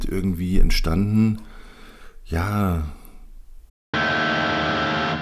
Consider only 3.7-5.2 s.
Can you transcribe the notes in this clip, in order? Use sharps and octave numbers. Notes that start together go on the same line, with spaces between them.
D#2 A3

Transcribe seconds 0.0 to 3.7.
irgendwie entstanden. Ja,